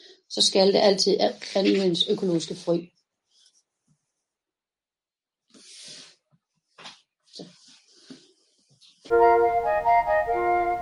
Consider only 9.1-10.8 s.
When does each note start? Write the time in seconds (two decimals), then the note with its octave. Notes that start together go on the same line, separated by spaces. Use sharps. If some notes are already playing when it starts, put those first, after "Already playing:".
Already playing: F4 A#4
9.19 F5 A#5
9.41 F5
9.63 D#5 G#5
9.84 F5 A#5
10.05 D#5 G#5
10.26 F4 A#4 F5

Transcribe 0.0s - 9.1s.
så skal det altid anvendes økologiske frø.